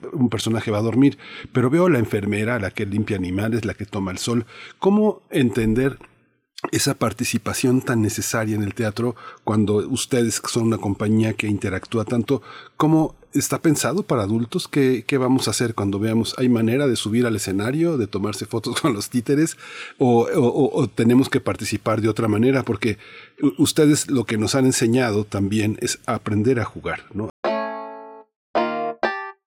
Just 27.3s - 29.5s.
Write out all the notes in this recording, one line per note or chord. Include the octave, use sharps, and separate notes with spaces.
A3 C#4 C#5
D#3 A#3 F4
G4 A5